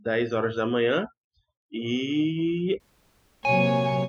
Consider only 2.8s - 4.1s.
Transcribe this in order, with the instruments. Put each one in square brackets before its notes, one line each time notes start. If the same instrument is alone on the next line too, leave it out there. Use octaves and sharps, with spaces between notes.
[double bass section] C3 F#3 A#3 [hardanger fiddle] C#5 [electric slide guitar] G#5